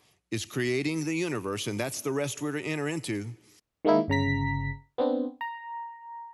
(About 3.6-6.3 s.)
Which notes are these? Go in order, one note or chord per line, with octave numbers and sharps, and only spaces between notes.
D#3 G#3 A#3 D#4 E4
G1 C#3 A#5 B6
B3 C4 D4
A#5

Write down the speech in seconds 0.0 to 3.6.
is creating the universe, and that's the rest we're to enter into.